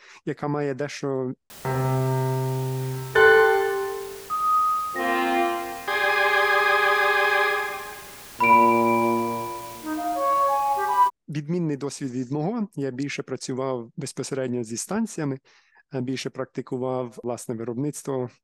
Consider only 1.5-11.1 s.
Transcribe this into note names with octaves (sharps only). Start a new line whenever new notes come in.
C3
G4 A4 C6 F#6 A6
D#6
A#3 C4 F4 A#6
G4 G#4 D5 G#5 C6 D#6
A#2 B5 D7
D#4
F5
C#5
G#5
G4
B5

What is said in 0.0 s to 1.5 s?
яка має дещо